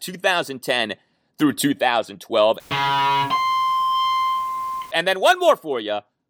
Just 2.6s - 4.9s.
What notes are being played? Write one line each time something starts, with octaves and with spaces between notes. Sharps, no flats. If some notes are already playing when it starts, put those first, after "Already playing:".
C#3
C6